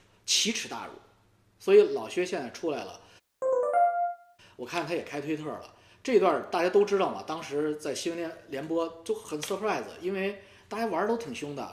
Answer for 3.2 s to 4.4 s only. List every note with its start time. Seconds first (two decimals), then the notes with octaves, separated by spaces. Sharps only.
3.42 C5
3.53 B4
3.63 D5
3.73 F5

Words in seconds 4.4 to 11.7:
我看他也开推特了。这段大家都知道嘛，当时在新闻联联播就很 surprise，因为大家玩都挺凶的。